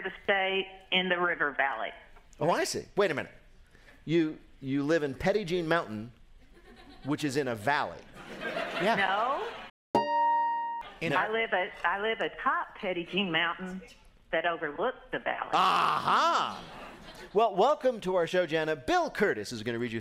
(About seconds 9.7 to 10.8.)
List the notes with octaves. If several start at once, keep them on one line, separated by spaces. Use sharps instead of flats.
A#5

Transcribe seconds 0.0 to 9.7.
the state in the River Valley. Oh, I see. Wait a minute. You you live in Petit Jean Mountain, which is in a valley. Yeah. No,